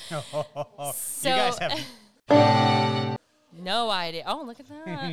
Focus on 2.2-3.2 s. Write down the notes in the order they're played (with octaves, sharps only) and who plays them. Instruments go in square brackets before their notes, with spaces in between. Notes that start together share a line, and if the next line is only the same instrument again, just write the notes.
[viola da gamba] A2 C3 [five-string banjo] D4 [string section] G4 F#5 [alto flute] A5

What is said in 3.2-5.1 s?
No idea. Oh, look at that.